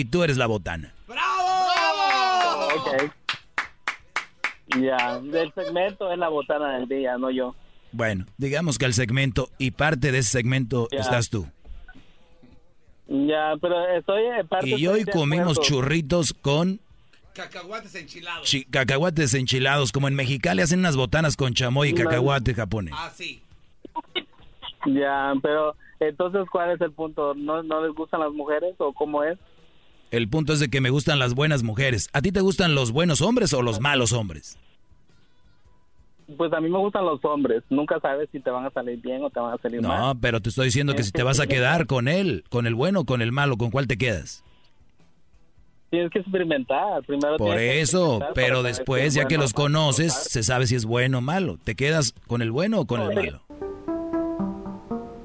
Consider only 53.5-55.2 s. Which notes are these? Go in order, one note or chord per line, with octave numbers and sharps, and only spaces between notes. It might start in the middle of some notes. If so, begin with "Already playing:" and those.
Already playing: D4
G4
E4
E4
G3
G3
A#3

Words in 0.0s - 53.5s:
tú eres la botana. ¡Bravo! Ok. Ya, del segmento es la botana del día, no yo. Bueno, digamos que el segmento y parte de ese segmento estás tú. Ya, pero estoy parte Y hoy comimos churritos con Cacahuates enchilados. cacahuates enchilados, como en Mexicali hacen unas botanas con chamoy y cacahuate japonés. Ah, sí. Ya, pero entonces, ¿cuál es el punto? ¿No, ¿No les gustan las mujeres o cómo es? El punto es de que me gustan las buenas mujeres. ¿A ti te gustan los buenos hombres o los malos hombres? Pues a mí me gustan los hombres. Nunca sabes si te van a salir bien o te van a salir mal. No, pero te estoy diciendo que si te vas a quedar con él, con el bueno o con el malo, ¿con cuál te quedas? Tienes que experimentar. Primero Por eso, pero después, ya que los conoces, se sabe si es bueno o malo. ¿Te quedas con el bueno o con el malo?